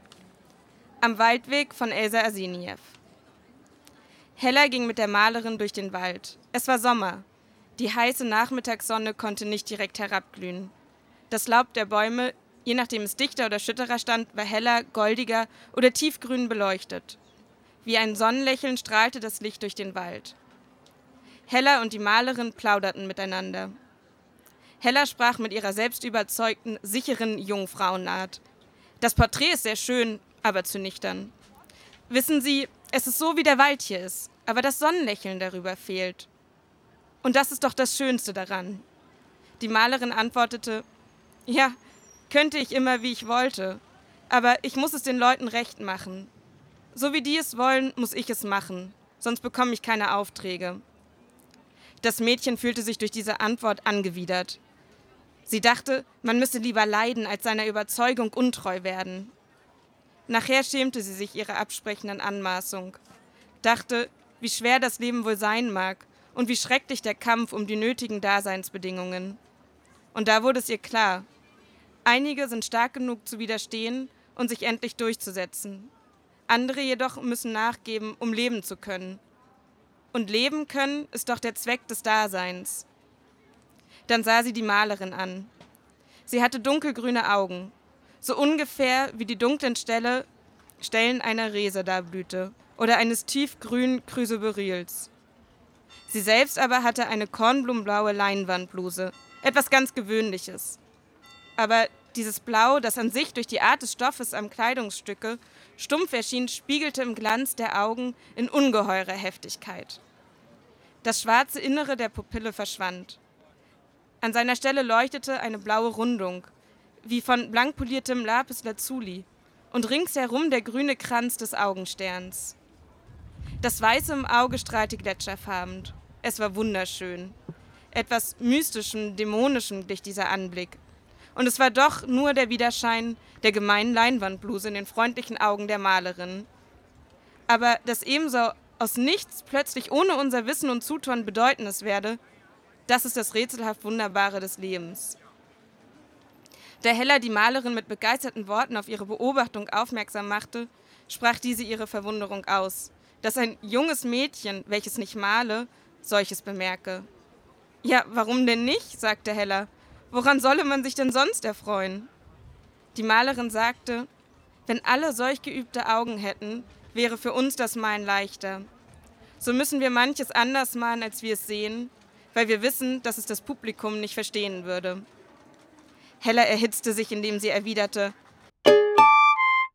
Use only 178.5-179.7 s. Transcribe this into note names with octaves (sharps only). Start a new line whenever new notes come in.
G#4 D5
A5 D6
C6